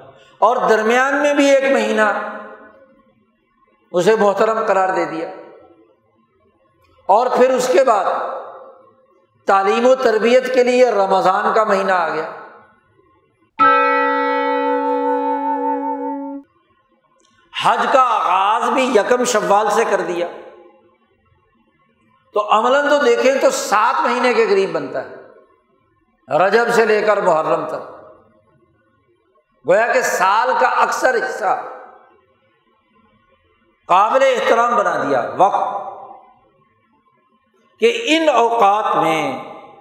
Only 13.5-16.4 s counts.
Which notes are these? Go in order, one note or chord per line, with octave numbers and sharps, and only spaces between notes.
C#4 B4 A5 E6 G6